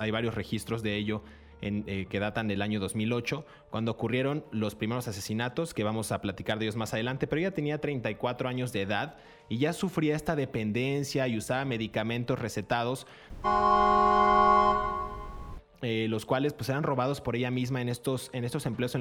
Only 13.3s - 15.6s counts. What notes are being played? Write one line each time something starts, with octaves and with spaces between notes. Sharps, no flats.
G#3 F#4 C6